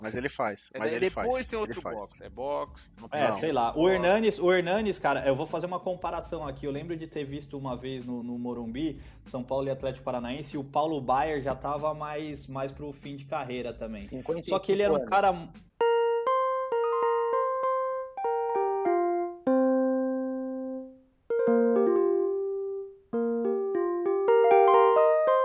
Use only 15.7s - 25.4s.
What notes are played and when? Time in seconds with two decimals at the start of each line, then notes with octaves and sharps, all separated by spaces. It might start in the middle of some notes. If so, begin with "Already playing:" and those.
15.81 A#4 A#5
16.27 C5 C6
16.72 A#4 A#5
16.84 D#6
16.93 C6
17.02 A#4 A#5
17.33 C5 C6
17.63 C5 C6
18.17 G5
18.24 A#4 A#5
18.50 A#5
18.55 G4 G5
18.85 F4 F5
19.47 C4 C5
21.30 A#4
21.39 C5
21.47 A#3 A#4
21.76 G4
21.87 F4
21.96 G4
23.13 A#3 A#4
23.45 G4
23.75 F4
24.06 G4
24.28 A#4 A#5
24.44 F5
24.51 G4 G5
24.68 C6
24.74 A#4 A#5
24.96 D#5 D#6
25.27 C5 C6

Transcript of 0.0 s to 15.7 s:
Mas ele faz. Mas é, ele depois faz. tem outro ele box. É box. É, sei lá. O Hernanes, o Hernanes, cara, eu vou fazer uma comparação aqui. Eu lembro de ter visto uma vez no, no Morumbi, São Paulo e Atlético Paranaense, e o Paulo Baier já tava mais, mais pro fim de carreira também. Só que ele era um cara